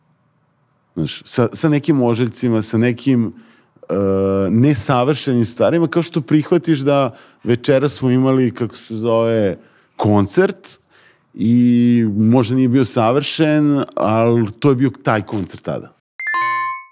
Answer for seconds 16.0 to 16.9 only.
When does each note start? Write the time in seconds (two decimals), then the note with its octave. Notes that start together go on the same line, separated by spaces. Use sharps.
16.20 C7
16.27 A6
16.34 C6
16.41 C#7